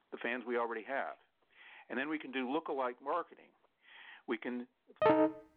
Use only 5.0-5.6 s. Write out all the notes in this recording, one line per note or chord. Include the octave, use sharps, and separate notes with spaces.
D#4 A4 D#5